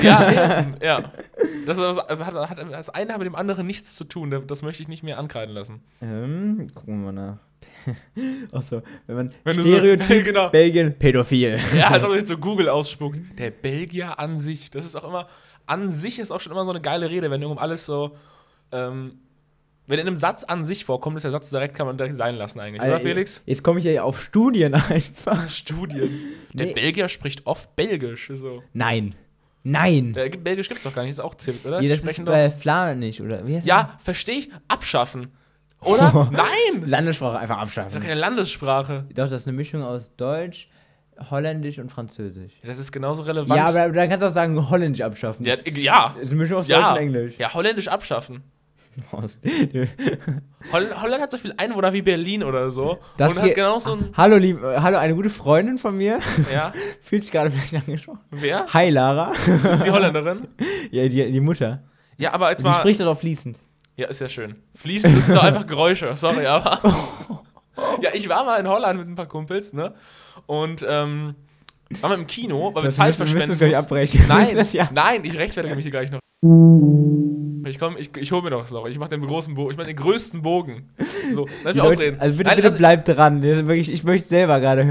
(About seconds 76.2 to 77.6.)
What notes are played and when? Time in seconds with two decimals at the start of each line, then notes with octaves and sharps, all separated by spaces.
76.43 E3
76.79 D3